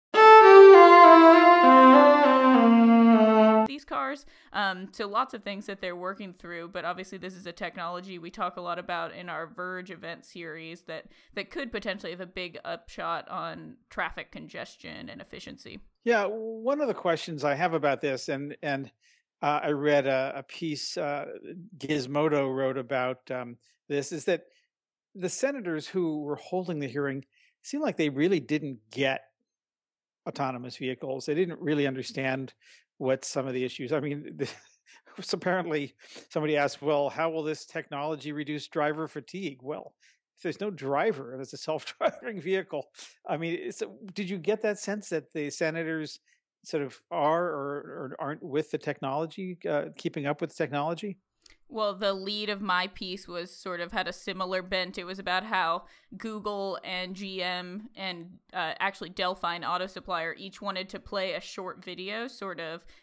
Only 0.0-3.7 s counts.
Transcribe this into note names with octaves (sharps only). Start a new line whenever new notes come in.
A4
G4
F4
E4
F4
C4
D4
C4
A#3
A3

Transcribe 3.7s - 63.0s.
these cars. Um, so lots of things that they're working through, but obviously this is a technology we talk a lot about in our Verge event series that that could potentially have a big upshot on traffic congestion and efficiency. Yeah, one of the questions I have about this, and and uh, I read a, a piece uh, Gizmodo wrote about um, this is that the senators who were holding the hearing seemed like they really didn't get autonomous vehicles. They didn't really understand what some of the issues. I mean, apparently somebody asked, "Well, how will this technology reduce driver fatigue?" Well, if there's no driver and it's a self-driving vehicle, I mean, did you get that sense that the senators sort of are or, or aren't with the technology, uh, keeping up with technology? Well, the lead of my piece was sort of had a similar bent. It was about how Google and GM and uh, actually Delphi Auto Supplier each wanted to play a short video, sort of